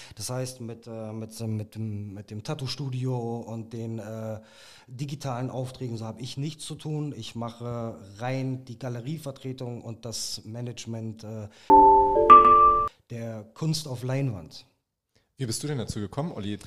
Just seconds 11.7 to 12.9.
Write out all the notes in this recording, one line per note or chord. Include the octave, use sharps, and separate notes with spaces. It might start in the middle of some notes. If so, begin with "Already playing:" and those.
Already playing: D4 G4 C5 A5
F4 A4 D5
D6
D6